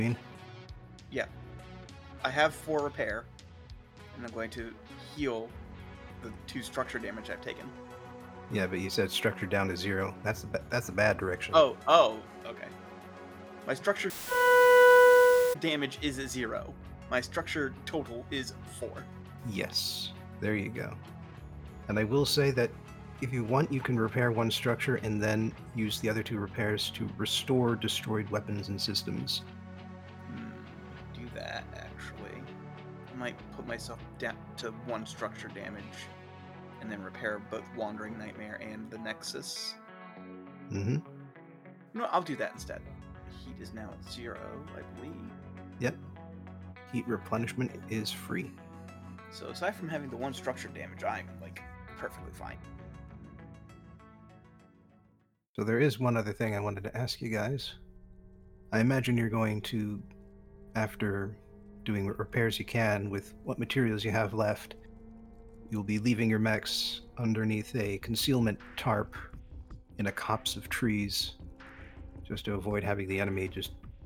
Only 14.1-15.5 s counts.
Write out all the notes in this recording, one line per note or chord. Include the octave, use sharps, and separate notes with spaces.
B4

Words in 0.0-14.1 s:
mean. Yeah. I have four repair, and I'm going to heal the two structure damage I've taken. Yeah, but you said structure down to zero. That's the ba- that's the bad direction. Oh, oh, okay. My structure